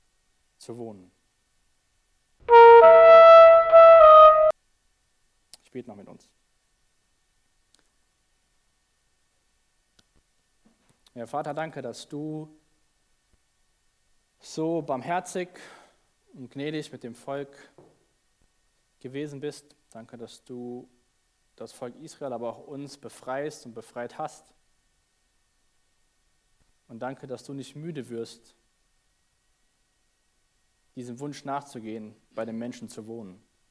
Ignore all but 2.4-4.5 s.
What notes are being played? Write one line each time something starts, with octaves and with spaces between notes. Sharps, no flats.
A#4
E5
E5
D#5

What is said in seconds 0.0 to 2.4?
zu wohnen.